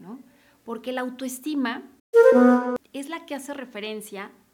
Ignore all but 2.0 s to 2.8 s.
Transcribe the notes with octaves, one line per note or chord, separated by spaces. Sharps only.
A#4
C5
B3